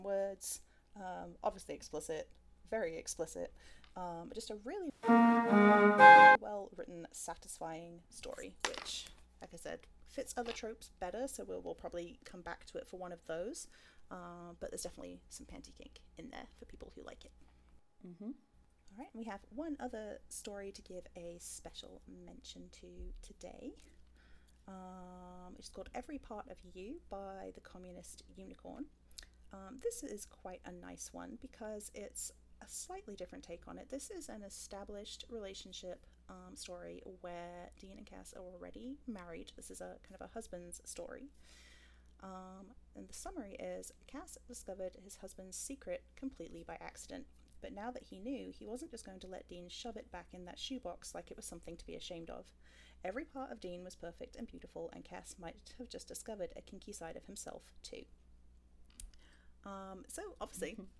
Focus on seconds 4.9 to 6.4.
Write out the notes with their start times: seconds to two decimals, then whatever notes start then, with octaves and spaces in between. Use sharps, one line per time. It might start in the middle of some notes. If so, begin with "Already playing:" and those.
5.05 A#3
5.49 G#3
5.99 C5 G#5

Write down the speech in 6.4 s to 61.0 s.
well written, satisfying story, which, like I said, fits other tropes better, so we'll, we'll probably come back to it for one of those. Uh, but there's definitely some panty kink in there for people who like it. Mm-hmm. All right, we have one other story to give a special mention to today. Um, it's called Every Part of You by the Communist Unicorn. Um, this is quite a nice one because it's a slightly different take on it. This is an established relationship um, story where Dean and Cass are already married. This is a kind of a husband's story. Um, and the summary is Cass discovered his husband's secret completely by accident. But now that he knew, he wasn't just going to let Dean shove it back in that shoebox like it was something to be ashamed of. Every part of Dean was perfect and beautiful, and Cass might have just discovered a kinky side of himself, too. Um, so, obviously,